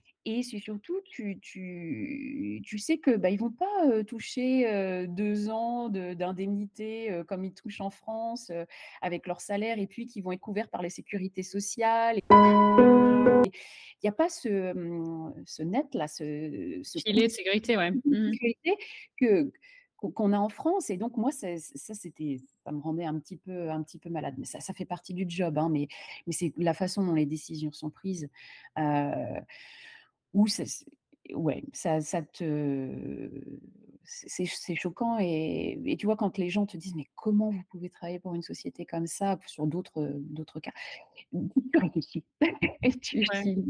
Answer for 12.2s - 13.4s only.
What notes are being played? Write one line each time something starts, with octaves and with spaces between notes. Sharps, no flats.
G#3 B5
B3
B3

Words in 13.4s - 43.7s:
Il n'y a pas ce, ce net là, ce, ce filet de sécurité, ouais. Mmh. que qu'on a en France. Et donc, moi, ça, c'était, ça me rendait un petit peu, un petit peu malade. Mais ça, ça fait partie du job, hein, mais, mais c'est la façon dont les décisions sont prises. Euh, où ça, ouais, ça, ça te, c'est choquant. Et, et, tu vois, quand les gens te disent, mais comment vous pouvez travailler pour une société comme ça, sur d'autres, d'autres cas, tu réfléchis. tu,